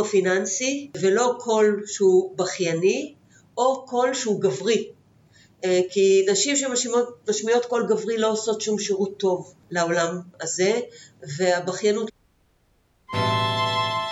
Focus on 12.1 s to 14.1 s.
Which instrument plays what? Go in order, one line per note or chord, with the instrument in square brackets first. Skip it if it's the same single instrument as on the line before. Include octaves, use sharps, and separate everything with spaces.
[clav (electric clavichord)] A1 G2 B2 [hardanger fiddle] E5 A5 [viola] C6